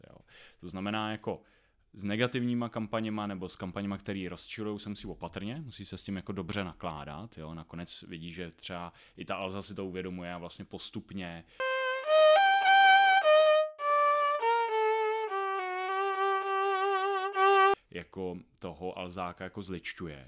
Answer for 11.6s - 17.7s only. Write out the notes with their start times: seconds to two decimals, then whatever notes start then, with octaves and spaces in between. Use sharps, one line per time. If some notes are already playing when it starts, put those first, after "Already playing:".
Already playing: C5
12.06 D#5
12.36 G5
12.64 G5
13.24 D#5
13.82 D5
14.42 A#4
14.71 A4
15.30 G4
15.58 F#4
15.88 G4
16.17 G4
16.46 G4
17.34 G4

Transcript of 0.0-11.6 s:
Jo? To znamená, jako s negativníma kampaněma nebo s kampaněma, které rozčilují, se musí opatrně, musí se s tím jako dobře nakládat. Jo? Nakonec vidí, že třeba i ta Alza si to uvědomuje a vlastně postupně